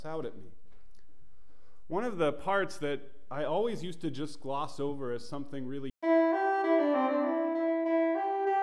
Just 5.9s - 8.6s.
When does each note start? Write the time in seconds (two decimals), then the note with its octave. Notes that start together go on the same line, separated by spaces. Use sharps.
6.03 E4
6.33 G4
6.64 E4
6.79 D4
6.94 C4
7.09 D4
7.24 E4
7.55 E4
7.85 E4
8.15 G4
8.46 G4